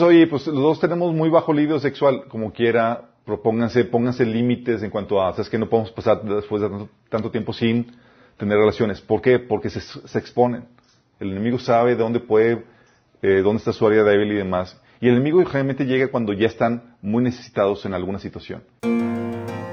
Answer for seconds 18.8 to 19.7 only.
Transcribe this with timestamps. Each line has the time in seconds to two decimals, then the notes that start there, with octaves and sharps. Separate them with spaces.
18.83 F3 A#3
18.99 G#2
19.15 F3
19.32 G#2
19.48 F3 C4